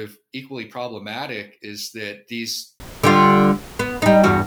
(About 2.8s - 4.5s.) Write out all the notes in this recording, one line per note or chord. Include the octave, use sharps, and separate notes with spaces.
D3 G3 F4
B3
G3 D#4
E2 G2 F#4